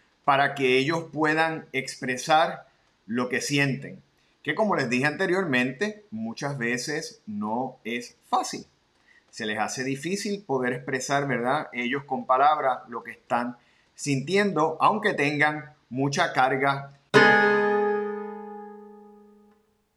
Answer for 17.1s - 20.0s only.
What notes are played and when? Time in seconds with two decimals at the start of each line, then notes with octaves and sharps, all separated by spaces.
17.14 G#3 B3 G#4 A4